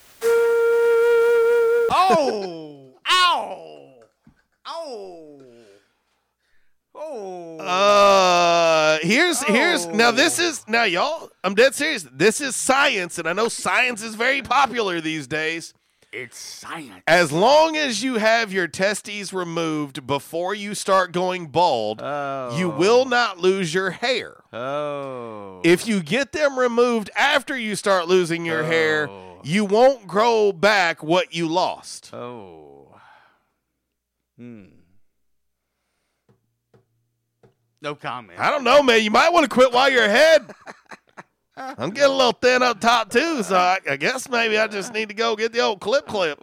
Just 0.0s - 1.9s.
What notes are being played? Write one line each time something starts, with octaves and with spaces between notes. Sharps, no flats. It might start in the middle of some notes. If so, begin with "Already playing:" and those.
A#4